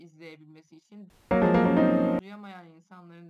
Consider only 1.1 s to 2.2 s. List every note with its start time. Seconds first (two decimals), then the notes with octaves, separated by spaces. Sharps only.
1.31 F#3 A#3
1.42 F3 G#3
1.54 F#3 A#3
1.65 A#3 C#4
1.77 C4 D#4